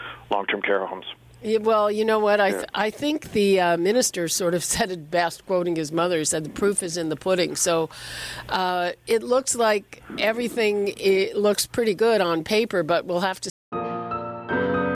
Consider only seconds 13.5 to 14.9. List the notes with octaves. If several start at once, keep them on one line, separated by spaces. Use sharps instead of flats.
A#2 F3 A#3 D#6
E6
F#2 C#3 F#3 B3 G6
D#6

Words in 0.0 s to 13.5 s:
long-term care homes well, you know what? I th- I think the uh, minister sort of said it best, quoting his mother, said the proof is in the pudding. So uh, it looks like everything it looks pretty good on paper, but we'll have to